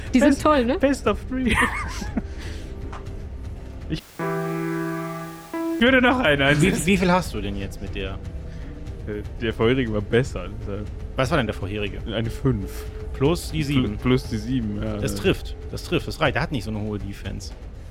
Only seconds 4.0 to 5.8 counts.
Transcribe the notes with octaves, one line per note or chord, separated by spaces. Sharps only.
E3 E4 G4
E4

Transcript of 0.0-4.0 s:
Die sind toll, ne? Best of three. ich